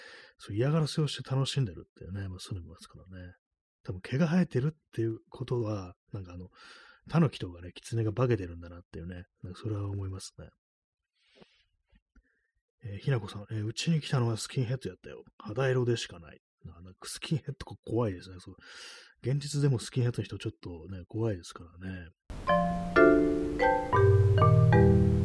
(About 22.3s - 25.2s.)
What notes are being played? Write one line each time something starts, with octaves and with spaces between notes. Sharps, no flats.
F3 D5 C6
D4 F4 F#4 A4 C5 E5
B4 C5 G5 A5 G6
G2 A#2 G4
A#2 D#3
E2 G3 G4 B4